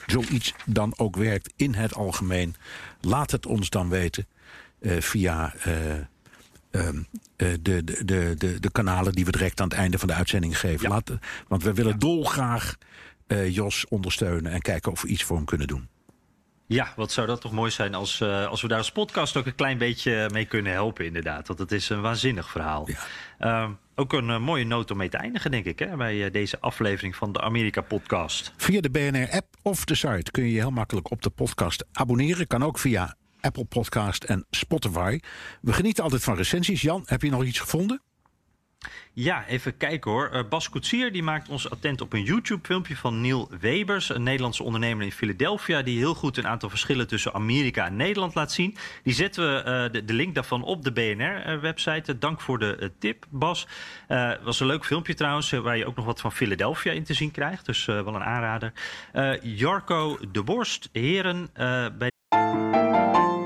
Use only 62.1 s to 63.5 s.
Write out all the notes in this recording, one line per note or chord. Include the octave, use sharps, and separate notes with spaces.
A2 F5 A5
A2
A#3 E5 G5
G3 F5 A5
F3 A5 C6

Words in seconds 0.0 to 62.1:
zoiets dan ook werkt in het algemeen. Laat het ons dan weten eh, via eh, ehm, eh, de, de, de, de, kanalen die we direct aan het einde van de uitzending geven. Laat, want we willen dolgraag Jos ondersteunen en kijken of we iets voor hem kunnen doen. Ja, wat zou dat toch mooi zijn als, eh, als we daar als podcast ook een klein beetje mee kunnen helpen, inderdaad. Want het is een waanzinnig verhaal. Ja. Ehm, ook een eh, mooie noot om mee te eindigen, denk ik, hè, bij eh, deze aflevering van de Amerika-podcast. Via de BNR-app of de site kun je je heel makkelijk op de podcast abonneren. Kan ook via Apple Podcast en Spotify. We genieten altijd van recensies. Jan, heb je nog iets gevonden? Ja, even kijken hoor. Eh, Bas Koetsier die maakt ons attent op een YouTube-filmpje van Neil Webers, een Nederlandse ondernemer in Philadelphia, die heel goed een aantal verschillen tussen Amerika en Nederland laat zien. Die zetten we eh, de, link daarvan op de BNR-website. dank voor de eh, tip, Bas. Eh was een leuk filmpje trouwens, eh, waar je ook nog wat van Philadelphia in te zien krijgt. Dus eh, wel een aanrader. Eh, Jarko de Borst, heren, eh, bij